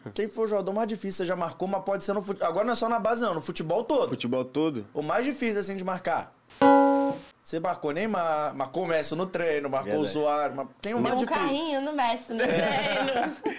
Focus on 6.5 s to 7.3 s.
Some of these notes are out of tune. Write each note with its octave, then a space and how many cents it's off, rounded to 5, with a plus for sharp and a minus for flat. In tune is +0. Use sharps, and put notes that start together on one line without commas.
C#4 +0 B4 +0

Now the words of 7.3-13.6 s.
Você marcou Neymar, marcou o Messi no treino, marcou o Verdade. Soares. Mar... Quem é o Deu mais um difícil? carrinho no Messi, no treino.